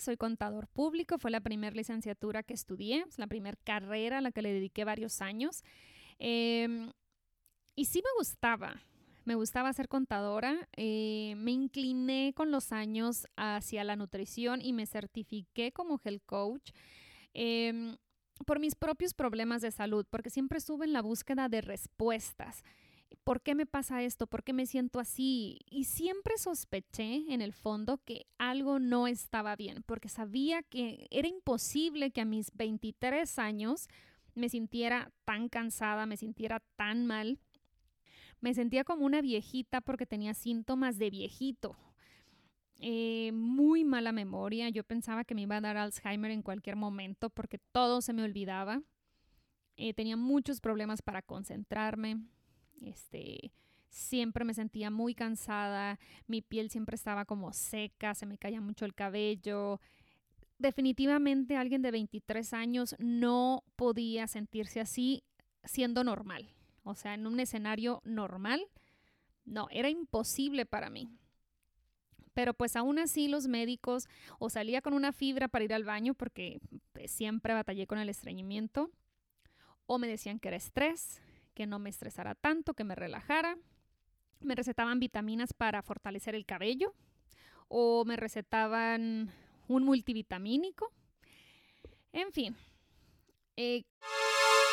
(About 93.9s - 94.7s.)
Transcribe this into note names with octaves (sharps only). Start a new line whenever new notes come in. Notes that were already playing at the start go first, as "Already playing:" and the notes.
A4 C#5 A5 C6 D#6 F6